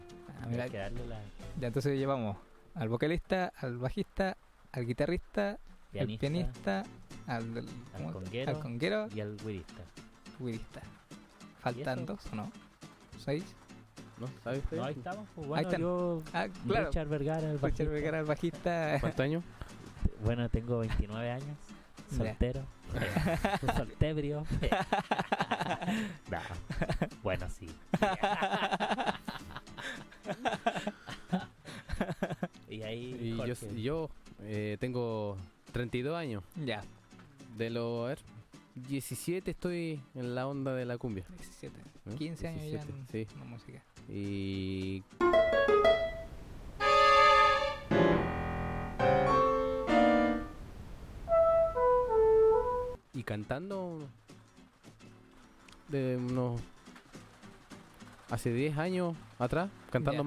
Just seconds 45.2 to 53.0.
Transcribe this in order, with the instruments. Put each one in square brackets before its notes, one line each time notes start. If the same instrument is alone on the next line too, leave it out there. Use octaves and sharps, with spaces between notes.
[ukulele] F4
E5
C#5
G#4
E5
[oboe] G#4 [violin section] C#5 D5 A5
[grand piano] E3 F3 G3 G#3 C#4 D4
E1
C2 C#3 C5 F#5 G5
C4 A4 C#6
A#3 B3 D4 D#4 D5 F5
[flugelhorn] E5
B4
A4
B4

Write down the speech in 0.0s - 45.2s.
Ah, mira, que darle la ya entonces llevamos al vocalista, al bajista, al guitarrista, al pianista pianista, al, conguero. al conguero, y al guirista. Faltan dos, ¿o no? ¿Seis? ¿No? ¿Sabes? No, ahí estamos. Pues Ahí bueno, están. yo. Ah, claro. Richard Vergara, el Richard bajista. Vergara, el bajista. ¿Cuántos años? Bueno, tengo 29 años. Soltero. Soltebrio. no. Bueno, sí. y ahí. Y yo, yo eh, tengo 32 años. ya, De los, a ver, 17 estoy en la onda de la cumbia. 17. ¿eh? 15 años ya 17, en, Sí. la música. Y,